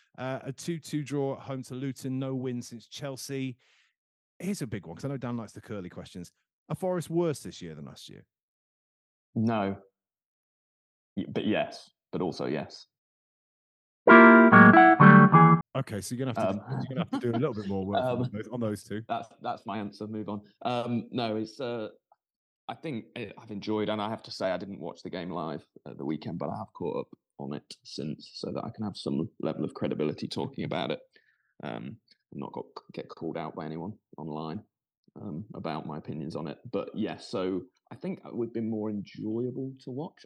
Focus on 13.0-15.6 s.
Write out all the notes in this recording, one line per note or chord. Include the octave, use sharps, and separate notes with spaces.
A#3 E4 F4 G4 A#4
A2 F#3 G#3 A#3
E4 F#5
D3 F#3 G3 A3
D#2 E3 G#4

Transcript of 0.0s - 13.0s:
uh, a 2-2 draw at home to luton no win since chelsea here's a big one because I know Dan likes the curly questions. Are Forest worse this year than last year? No, but yes, but also yes.